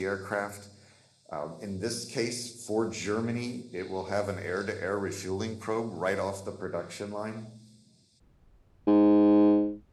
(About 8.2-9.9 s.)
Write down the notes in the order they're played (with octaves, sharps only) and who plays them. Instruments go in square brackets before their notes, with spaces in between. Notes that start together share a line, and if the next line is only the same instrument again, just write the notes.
[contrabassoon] G#2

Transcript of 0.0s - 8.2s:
aircraft. Um, in this case, for Germany, it will have an air to air refueling probe right off the production line.